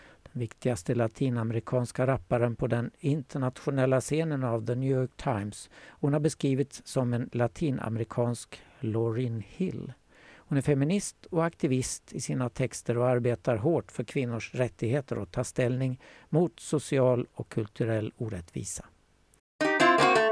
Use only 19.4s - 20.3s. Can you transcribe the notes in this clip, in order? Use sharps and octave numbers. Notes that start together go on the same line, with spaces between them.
D#4 G4
C4 E4 F4
A#3 C4 D4 F#4
A3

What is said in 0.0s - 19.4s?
Den viktigaste latinamerikanska rapparen på den internationella scenen av The New York Times. Hon har beskrivits som en latinamerikansk Lauryn Hill. Hon är feminist och aktivist i sina texter och arbetar hårt för kvinnors rättigheter och tar ställning mot social och kulturell orättvisa.